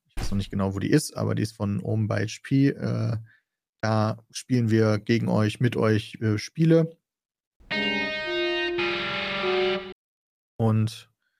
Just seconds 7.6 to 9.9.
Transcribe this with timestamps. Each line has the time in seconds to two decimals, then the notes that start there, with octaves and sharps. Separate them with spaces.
7.72 G2 C#3 G#3 D#4
8.26 F4
8.79 G3 G#4
9.42 F#4